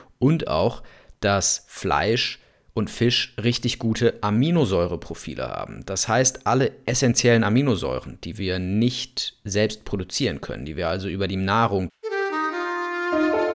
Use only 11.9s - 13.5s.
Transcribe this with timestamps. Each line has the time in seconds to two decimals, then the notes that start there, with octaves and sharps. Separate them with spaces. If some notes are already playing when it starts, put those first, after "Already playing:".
12.03 A4
12.10 G4
12.31 D#4
12.52 F4
13.12 D#4
13.33 A4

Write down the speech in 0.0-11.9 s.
und auch, dass Fleisch und Fisch richtig gute Aminosäureprofile haben. Das heißt, alle essentiellen Aminosäuren, die wir nicht selbst produzieren können, die wir also über die Nahrung